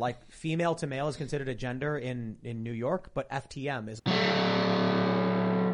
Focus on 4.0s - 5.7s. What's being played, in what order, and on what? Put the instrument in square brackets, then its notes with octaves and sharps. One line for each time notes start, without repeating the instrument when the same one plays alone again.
[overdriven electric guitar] F#3 A3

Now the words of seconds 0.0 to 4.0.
Like female to male is considered a gender in, in New York, but FTM is